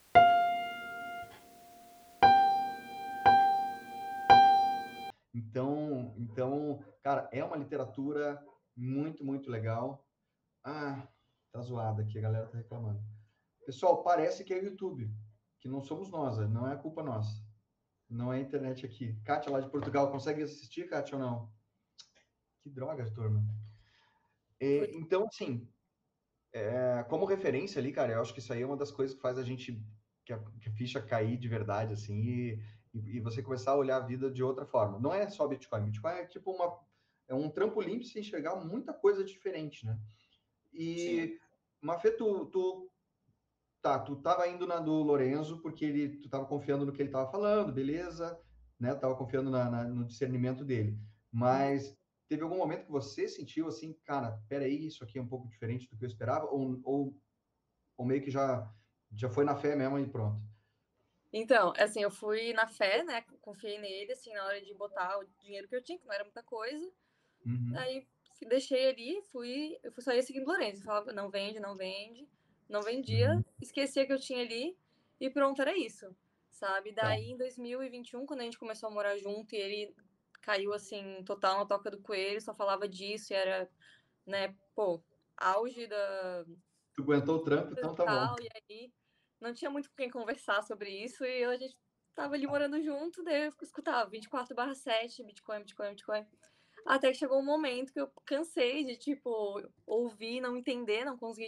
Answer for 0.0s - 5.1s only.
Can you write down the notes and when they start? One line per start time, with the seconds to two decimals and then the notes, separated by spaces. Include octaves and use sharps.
0.15 F5
2.23 G5
3.26 G5
4.30 G5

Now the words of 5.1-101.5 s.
Então, então, cara, é uma literatura muito, muito legal. Ah, tá zoada aqui, a galera tá reclamando. Pessoal, parece que é o YouTube, que não somos nós, é, não é culpa nossa. Não é a internet aqui. Kátia, lá de Portugal, consegue assistir, Kátia, ou não? Que droga, turma. É, então, assim, é, como referência ali, cara, eu acho que isso aí é uma das coisas que faz a gente, que a, que a ficha cair de verdade, assim, e, e, e, você começar a olhar a vida de outra forma. Não é só Bitcoin. Bitcoin é tipo uma, é um trampolim para você enxergar muita coisa diferente, né? E, Mafê, tu, tu, tá, tu tava indo na do Lorenzo porque ele, tu tava confiando no que ele tava falando, beleza, né? Tava confiando na, na, no discernimento dele. Mas teve algum momento que você sentiu assim, cara, peraí, isso aqui é um pouco diferente do que eu esperava? Ou, ou, ou meio que já, já foi na fé mesmo e pronto? Então, assim, eu fui na fé, né? Confiei nele, assim, na hora de botar o dinheiro que eu tinha, que não era muita coisa. Uhum. Aí deixei ali, fui, eu fui, só ia seguindo Lourenço. Falava, não vende, não vende. Não vendia, uhum. esquecia que eu tinha ali e pronto, era isso, sabe? Tá. Daí, em 2021, quando a gente começou a morar junto e ele caiu, assim, total na toca do coelho, só falava disso e era, né, pô, auge da... Tu aguentou o trampo, então tá bom. E aí não tinha muito com quem conversar sobre isso e a gente tava ali morando junto, daí eu escutava 24 barra 7, Bitcoin, Bitcoin, Bitcoin. Até que chegou um momento que eu cansei de, tipo, ouvir, não entender, não conseguir,